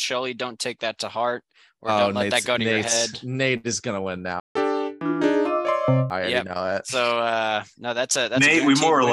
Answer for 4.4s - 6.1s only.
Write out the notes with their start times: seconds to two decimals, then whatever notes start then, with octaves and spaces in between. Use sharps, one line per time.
4.55 D4 G4 A4
5.01 E3 D4 F4
5.21 D4 D#4 G#4
5.45 F4 D#5 D6 E6
5.65 C#5 D5 C6
5.88 C3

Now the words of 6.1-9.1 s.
I already know it. So uh no, that's a that's a we guaranteed more or win.